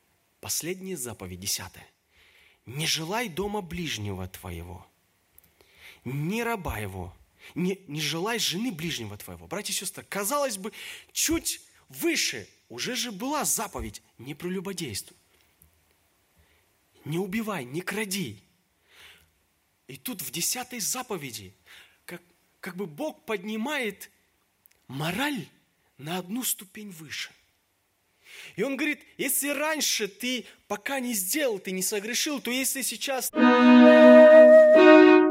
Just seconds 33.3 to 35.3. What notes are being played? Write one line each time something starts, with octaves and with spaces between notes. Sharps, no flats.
B3 D#4
D#5
D#4 F#4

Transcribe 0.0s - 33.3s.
последняя заповедь, десятая. Не желай дома ближнего твоего– не раба его, не, не желай жены ближнего твоего. Братья и сестры, казалось бы, чуть выше уже же была заповедь «не прелюбодействуй». Не убивай, не кради. И тут в десятой заповеди как, как бы Бог поднимает мораль на одну ступень выше. И он говорит, если раньше ты пока не сделал, ты не согрешил, то если сейчас